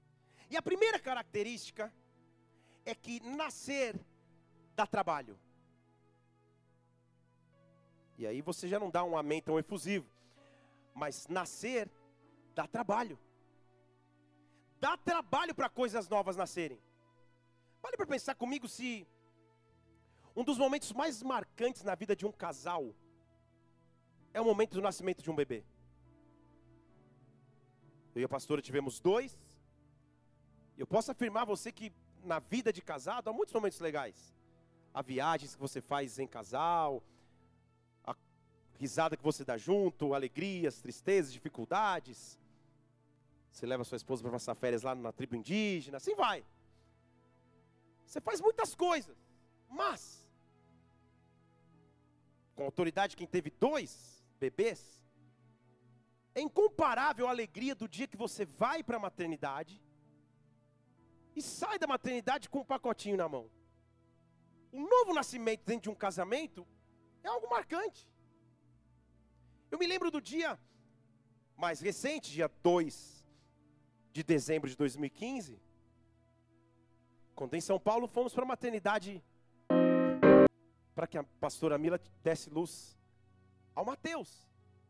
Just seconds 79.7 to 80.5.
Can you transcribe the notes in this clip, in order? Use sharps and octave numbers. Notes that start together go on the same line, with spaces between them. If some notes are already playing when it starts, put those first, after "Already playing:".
Already playing: F3 C4 D#4
D#3 G3 C4